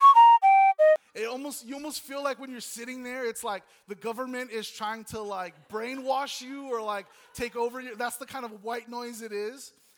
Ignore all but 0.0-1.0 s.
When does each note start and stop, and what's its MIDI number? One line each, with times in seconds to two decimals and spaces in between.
0.01 0.13 85
0.15 0.36 82
0.42 0.71 79
0.79 0.93 75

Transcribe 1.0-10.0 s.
It almost you almost feel like when you're sitting there, it's like the government is trying to like brainwash you or like take over you. That's the kind of white noise it is.